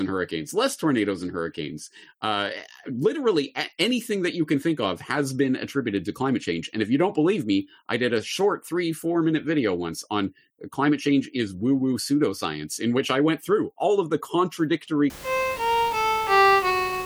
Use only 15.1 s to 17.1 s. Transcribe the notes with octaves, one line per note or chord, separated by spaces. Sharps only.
C5
A#4
A4
G4
F#4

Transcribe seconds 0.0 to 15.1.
and hurricanes, less tornadoes and hurricanes. Uh, literally anything that you can think of has been attributed to climate change. And if you don't believe me, I did a short three, four minute video once on climate change is woo woo pseudoscience, in which I went through all of the contradictory